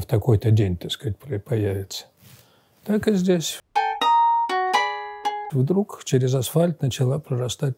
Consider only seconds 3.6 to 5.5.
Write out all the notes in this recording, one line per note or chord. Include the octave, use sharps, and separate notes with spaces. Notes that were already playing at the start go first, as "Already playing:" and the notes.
A4 G5 G#5
A#5 D#6
F#4
G#4 D5 B5
G#4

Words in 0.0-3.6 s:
в такой-то день, так сказать, появится. Так и здесь